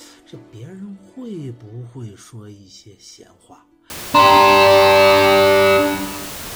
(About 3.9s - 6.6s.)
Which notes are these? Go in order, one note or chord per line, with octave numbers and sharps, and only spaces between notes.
D4 G4 A#5 C6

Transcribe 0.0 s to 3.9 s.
这别人会不会说一些闲话，